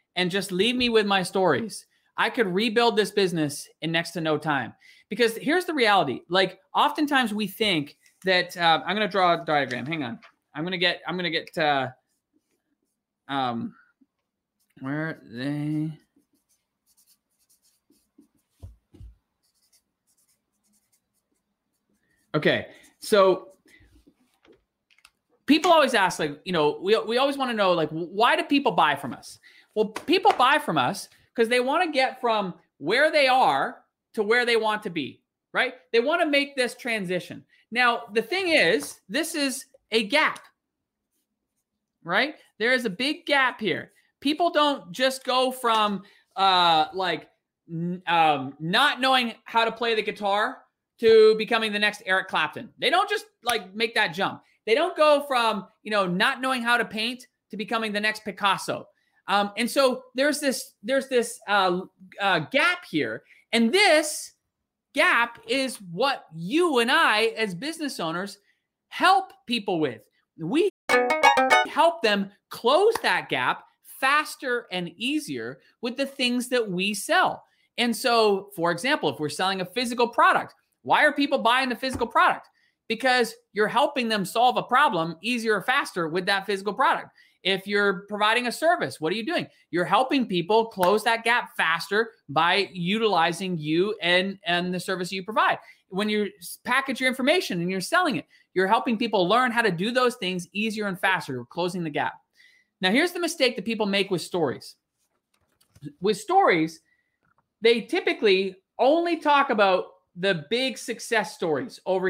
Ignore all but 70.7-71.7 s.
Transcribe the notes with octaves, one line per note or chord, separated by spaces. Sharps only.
B3 C#4 F#4
D#4
C#5 G#5 A#5
C4
F#4 A4 D#5 F#5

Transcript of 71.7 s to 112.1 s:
help them close that gap faster and easier with the things that we sell. And so, for example, if we're selling a physical product, why are people buying the physical product? Because you're helping them solve a problem easier or faster with that physical product. If you're providing a service, what are you doing? You're helping people close that gap faster by utilizing you and and the service you provide. When you package your information and you're selling it, you're helping people learn how to do those things easier and faster, you're closing the gap. Now, here's the mistake that people make with stories. With stories, they typically only talk about the big success stories over